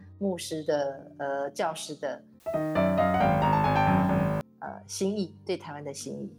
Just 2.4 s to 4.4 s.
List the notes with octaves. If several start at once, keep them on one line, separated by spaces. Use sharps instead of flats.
E5
D#3 D#5
F#2 D5 E5
F#2 D#5 F5
F#5
G#1 F5 G5
G#1 A#5
A5
G#1 G#5
G5 A5
F#2
G#1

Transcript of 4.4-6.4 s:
呃心意，对台湾的心意。